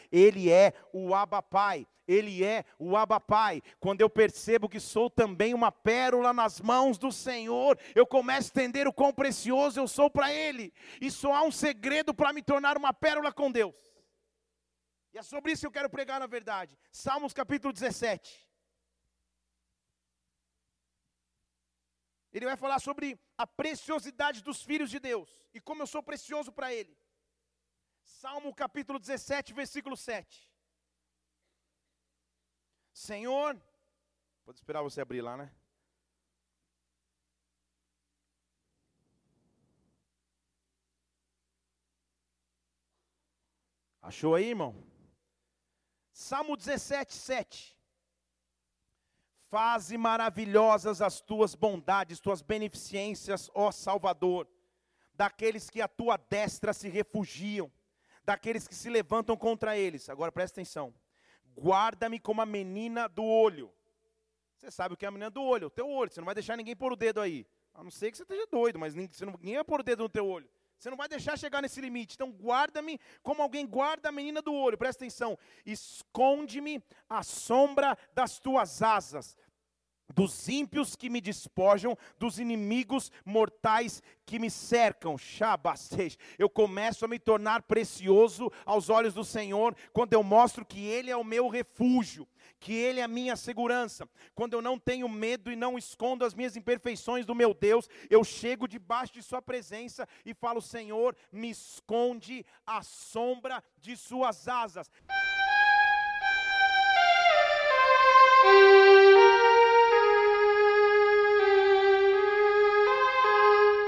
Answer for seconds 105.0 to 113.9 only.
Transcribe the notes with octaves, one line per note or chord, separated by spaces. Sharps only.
G5
G#5
G5
F5
D5
C5
G4
A#4
G#4
G4
G#4
C5
G#4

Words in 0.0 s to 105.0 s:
Ele é o Abba Pai. Ele é o Abba Pai. Quando eu percebo que sou também uma pérola nas mãos do Senhor, eu começo a entender o quão precioso eu sou para Ele. E só há um segredo para me tornar uma pérola com Deus. E é sobre isso que eu quero pregar na verdade. Salmos capítulo 17. Ele vai falar sobre a preciosidade dos filhos de Deus e como eu sou precioso para Ele. Salmo capítulo 17, versículo 7. Senhor, pode esperar você abrir lá, né? Achou aí, irmão? Salmo 17, 7. Faze maravilhosas as tuas bondades, tuas beneficências, ó Salvador, daqueles que a tua destra se refugiam, daqueles que se levantam contra eles. Agora presta atenção. Guarda-me como a menina do olho. Você sabe o que é a menina do olho? O teu olho. Você não vai deixar ninguém pôr o dedo aí. A não ser que você esteja doido, mas ninguém vai pôr o dedo no teu olho. Você não vai deixar chegar nesse limite. Então, guarda-me como alguém guarda a menina do olho. Presta atenção. Esconde-me à sombra das tuas asas, dos ímpios que me despojam, dos inimigos mortais que me cercam, Shabastej. Eu começo a me tornar precioso aos olhos do Senhor quando eu mostro que Ele é o meu refúgio que Ele é a minha segurança. Quando eu não tenho medo e não escondo as minhas imperfeições do meu Deus, eu chego debaixo de Sua presença e falo: Senhor, me esconde à sombra de Suas asas,